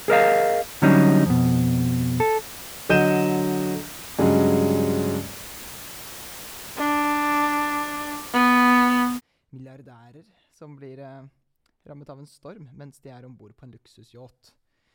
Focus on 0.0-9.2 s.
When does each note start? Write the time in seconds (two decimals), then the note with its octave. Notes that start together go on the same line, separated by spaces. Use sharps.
0.08 G#4 A#4 D#5 F5
0.82 D3 F#3 G3 C#4 D#4
1.26 F2 B2
2.20 A4
2.89 D3 F#3 D#5 G6 D#7 E7
4.19 G2 C#3 F#3 G#3
6.78 D4
8.34 B3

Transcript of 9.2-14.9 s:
milliardærer som blir rammet av en storm mens de er om bord på en luksusyacht.